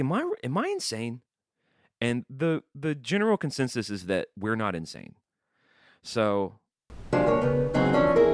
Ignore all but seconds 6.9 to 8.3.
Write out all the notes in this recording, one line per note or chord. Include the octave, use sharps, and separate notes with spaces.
F3 G3 G#3 D4
D#2 A#4 C#5
C#3 B3
C#3 E3 F#3 C4 D#4 G#4
E3 F3 C#4 D4
E4 G#4 A#4